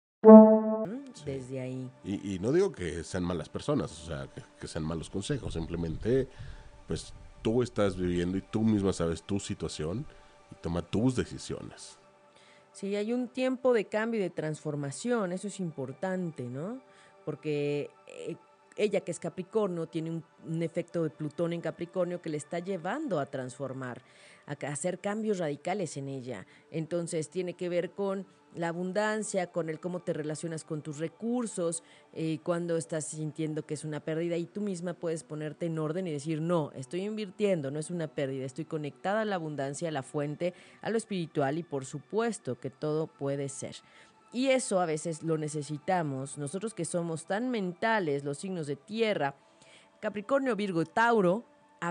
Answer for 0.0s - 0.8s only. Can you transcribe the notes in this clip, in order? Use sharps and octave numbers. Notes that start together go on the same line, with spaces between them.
A3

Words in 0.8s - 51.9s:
desde ahí. Y, no digo que sean malas personas, o sea, que, sean malos consejos, simplemente pues tú estás viviendo y tú misma sabes tu situación y toma tus decisiones. Sí, hay un tiempo de cambio y de transformación, eso es importante, ¿no? Porque eh, ella que es Capricornio tiene un, efecto de Plutón en Capricornio que le está llevando a transformar, a, hacer cambios radicales en ella. Entonces tiene que ver con la abundancia, con el cómo te relacionas con tus recursos, eh, cuando estás sintiendo que es una pérdida y tú misma puedes ponerte en orden y decir, no, estoy invirtiendo, no es una pérdida, estoy conectada a la abundancia, a la fuente, a lo espiritual y por supuesto que todo puede ser. Y eso a veces lo necesitamos, nosotros que somos tan mentales, los signos de tierra, Capricornio, Virgo Tauro, a